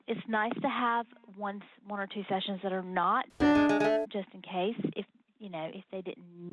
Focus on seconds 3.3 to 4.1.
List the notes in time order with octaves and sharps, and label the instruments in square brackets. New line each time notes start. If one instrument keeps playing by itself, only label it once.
[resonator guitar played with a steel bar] F#3 [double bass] D4
[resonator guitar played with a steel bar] G#3
G#3
G#3
A3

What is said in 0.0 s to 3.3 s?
it's nice to have one one or two sessions that are not